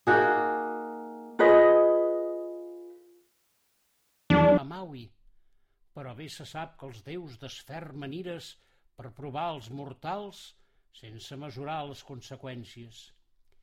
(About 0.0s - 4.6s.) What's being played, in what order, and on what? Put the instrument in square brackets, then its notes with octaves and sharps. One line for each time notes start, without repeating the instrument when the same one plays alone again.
[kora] A#3 D#4 F#4 G#4
[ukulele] F4 G#4 B4 D#5
[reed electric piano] E2 F#3 [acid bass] D4